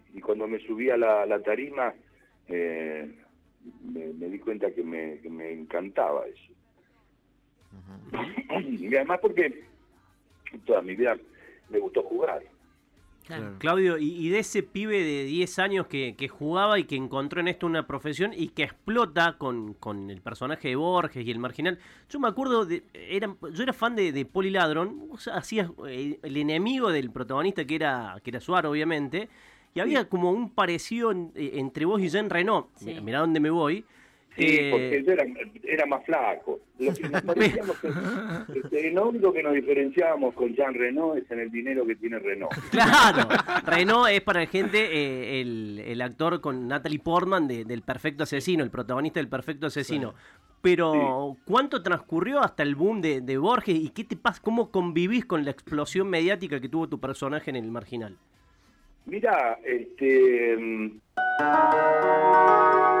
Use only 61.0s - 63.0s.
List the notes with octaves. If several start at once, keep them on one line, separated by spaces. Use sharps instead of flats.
F#5
D3
D#4
D#3
F#3
F#4
G#4
F#4